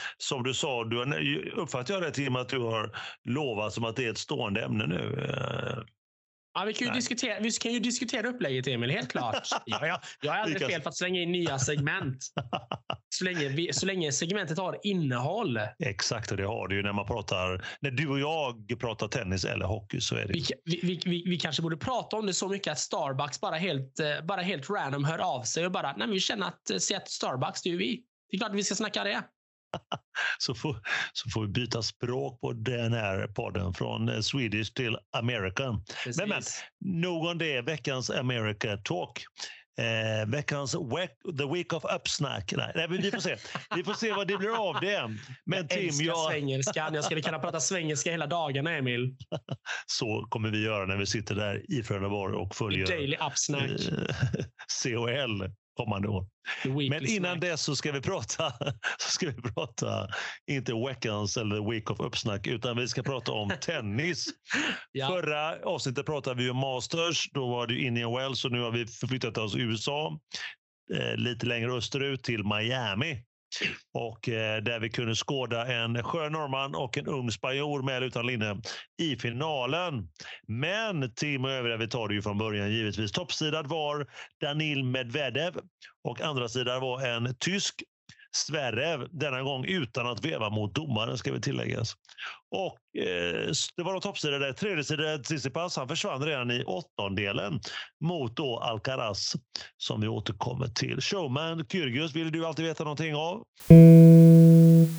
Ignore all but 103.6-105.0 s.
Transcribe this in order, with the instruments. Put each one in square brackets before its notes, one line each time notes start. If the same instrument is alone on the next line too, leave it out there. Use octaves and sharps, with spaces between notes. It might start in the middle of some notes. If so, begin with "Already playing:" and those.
[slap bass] E3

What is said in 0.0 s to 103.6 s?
Som du sa, du, uppfattar jag det till att du har lovat som att det är ett stående ämne nu? Ja, vi, kan ju diskutera, vi kan ju diskutera upplägget, Emil. Helt klart. Ja, ja, jag har aldrig fel på att slänga in nya segment. Så länge, vi, så länge segmentet har innehåll. Exakt, och det har det ju när man pratar. När du och jag pratar tennis eller hockey så är det. Vi, vi, vi, vi kanske borde prata om det så mycket att Starbucks bara helt, eh, bara helt random hör av sig och bara, nej, vi känner att eh, Seattle Starbucks, det är ju vi. Det är klart att vi ska snacka det. Så, får, så får vi byta språk på den här podden från eh, Swedish till American. Precis. Men, men nog om det. Veckans America Talk. Eh, veckans week, The Week of Upsnack. Nej, nej, vi får se. Vi får se vad det blir av det. Men jag Tim, älskar jag... svengelskan. Jag skulle kunna prata svengelska hela dagarna, Emil. Så kommer vi göra när vi sitter där i Frölundaborg och följer Daily Upsnack. Eh, COL kommande år. Men innan dess så ska vi prata, så ska vi prata inte veckans eller week of uppsnack utan vi ska prata om tennis. ja. Förra avsnittet pratade vi om Masters. Då var det Indian Wells och nu har vi förflyttat oss USA. Eh, lite längre österut till Miami. Och eh, där vi kunde skåda en skön norrman och en ung spanjor med eller utan linne i finalen. Men Tim och övriga, vi tar det ju från början givetvis. Toppsidad var Danil Medvedev och andra sidan var en tysk Sverrev, denna gång utan att veva mot domaren ska vi tilläggas. Och eh, Det var då toppsida där. Tredje sida Tsitsipas, han försvann redan i åttondelen mot då Alcaraz som vi återkommer till. Showman Kyrgios vill du alltid veta någonting av.